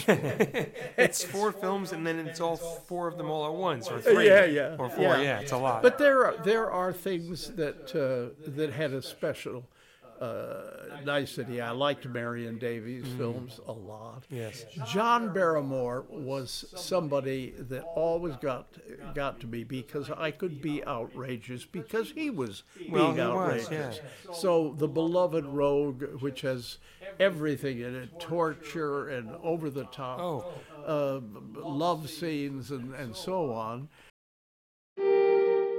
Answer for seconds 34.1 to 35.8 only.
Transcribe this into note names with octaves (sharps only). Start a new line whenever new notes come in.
G4 A#4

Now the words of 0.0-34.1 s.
for. It's four films, and then it's all four of them all at once, or three, Yeah, yeah, or four. yeah. Yeah, it's a lot. But there are there are things that uh, that had a special uh, nicety. I liked Marion Davies' films a lot. yes. John Barrymore was somebody that always got got to me because I could be outrageous because he was being Well, he was, outrageous. So the beloved rogue, which has everything in it, torture and over the top, Oh. uh, love scenes and, and so on,